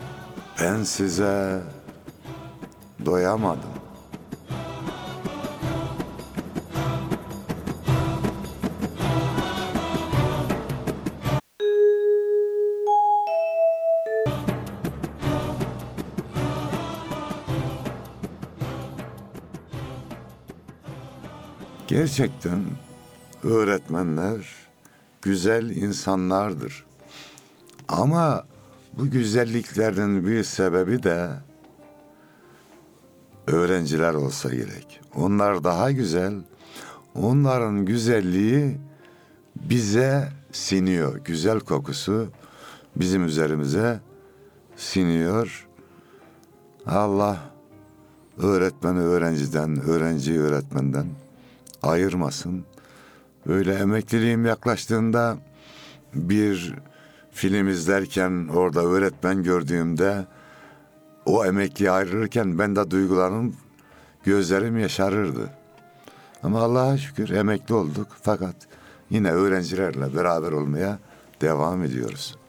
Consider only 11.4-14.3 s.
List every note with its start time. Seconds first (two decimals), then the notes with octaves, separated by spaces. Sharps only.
11.60 G#4
12.87 G#5
13.27 E5
14.06 A4